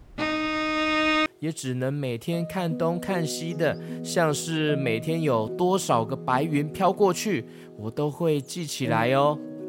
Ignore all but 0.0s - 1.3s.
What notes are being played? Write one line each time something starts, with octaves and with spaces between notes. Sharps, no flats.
D#4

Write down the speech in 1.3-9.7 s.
也只能每天看东看西的，像是每天有多少个白云飘过去，我都会记起来哦。